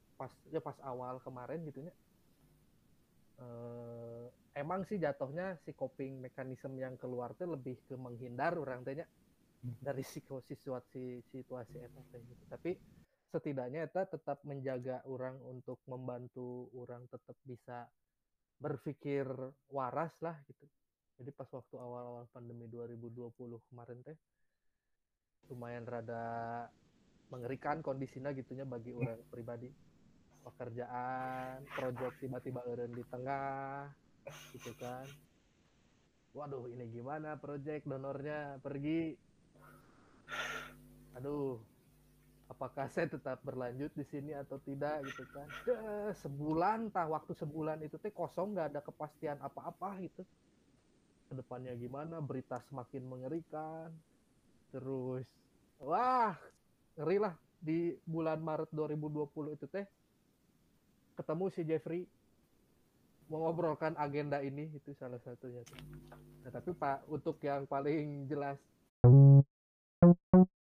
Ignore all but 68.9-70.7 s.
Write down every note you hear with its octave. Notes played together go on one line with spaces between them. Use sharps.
B2
C#3
F3
F#3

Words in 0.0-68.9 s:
pas ya pas awal kemarin gitu nya. Eh, emang sih jatuhnya si coping mekanisme yang keluar teh lebih ke menghindar orang teh nya Hmm. Dari siku- situasi situasi eta teh gitu. Tapi setidaknya eta tetap menjaga orang untuk membantu orang tetap bisa berpikir waras lah gitu. Jadi pas waktu awal-awal pandemi 2020 kemarin teh lumayan rada mengerikan kondisinya gitunya bagi orang pribadi. Pekerjaan, proyek tiba-tiba eureun di tengah gitu kan. Waduh, ini gimana proyek donornya pergi. Aduh, apakah saya tetap berlanjut di sini atau tidak gitu kan. Dah, sebulan tah waktu sebulan itu teh kosong nggak ada kepastian apa-apa gitu. Ke depannya gimana, berita semakin mengerikan. Terus, wah, ngeri lah di bulan Maret 2020 itu teh ketemu si Jeffrey mengobrolkan agenda ini itu salah satunya. Nah, tapi Pak untuk yang paling jelas